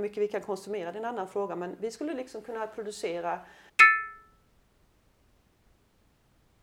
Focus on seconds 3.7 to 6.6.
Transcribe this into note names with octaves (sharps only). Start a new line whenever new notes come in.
E6 A6 C7 C#7 D#7 E7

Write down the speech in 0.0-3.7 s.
mycket vi kan konsumera, det är en annan fråga. Men vi skulle liksom kunna producera